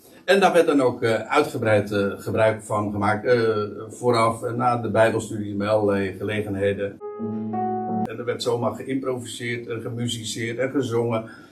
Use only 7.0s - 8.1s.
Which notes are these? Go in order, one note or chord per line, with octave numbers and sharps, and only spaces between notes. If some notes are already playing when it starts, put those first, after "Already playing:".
Already playing: G#4
A2 G#3
F#4
A2 F#3 A3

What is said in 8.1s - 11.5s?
En er werd zomaar geïmproviseerd en gemusiceerd en gezongen.